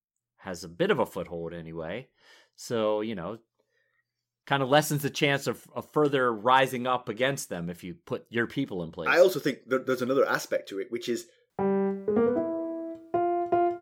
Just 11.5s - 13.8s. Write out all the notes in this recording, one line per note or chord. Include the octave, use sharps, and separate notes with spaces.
G3
G#3
A#3
B3
E4
F4
F4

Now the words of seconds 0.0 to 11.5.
has a bit of a foothold anyway. So you know, kind of lessens the chance of, of further rising up against them if you put your people in place. I also think there's another aspect to it, which is